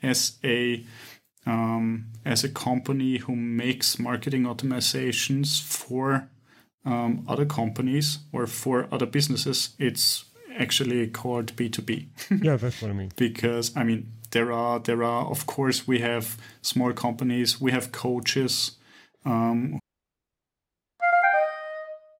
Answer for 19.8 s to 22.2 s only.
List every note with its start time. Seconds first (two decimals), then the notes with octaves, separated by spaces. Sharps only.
21.02 F5
21.13 F5
21.23 G5
21.34 D#5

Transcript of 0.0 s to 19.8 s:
as a, um, as a company who makes marketing automatizations for um, other companies or for other businesses, it's actually called B2B. Yeah, that's what I mean. because I mean there are there are of course we have small companies we have coaches um,